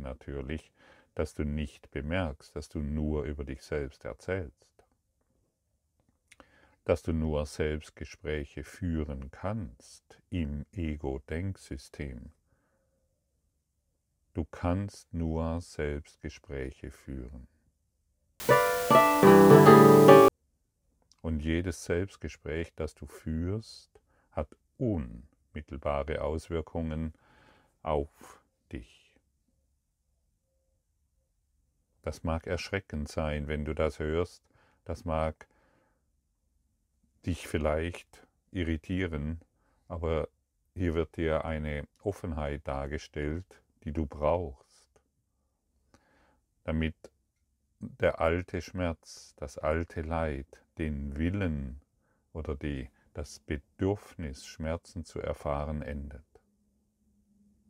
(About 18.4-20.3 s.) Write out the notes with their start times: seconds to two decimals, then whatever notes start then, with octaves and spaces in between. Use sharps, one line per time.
18.49 B4 D5 F5
18.90 D4 E5
19.23 G2 E3
19.50 D3 E4
19.66 A2 G3 G#4
20.08 C#4 G4 D5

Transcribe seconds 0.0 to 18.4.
natürlich, dass du nicht bemerkst, dass du nur über dich selbst erzählst, dass du nur Selbstgespräche führen kannst im Ego-Denksystem. Du kannst nur Selbstgespräche führen.